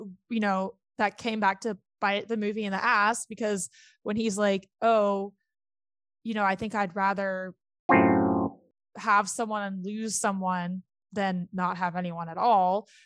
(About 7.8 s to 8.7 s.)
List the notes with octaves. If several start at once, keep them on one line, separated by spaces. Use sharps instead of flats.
F#2 A2 C4 C#4 F4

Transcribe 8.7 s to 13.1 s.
have someone and lose someone than not have anyone at all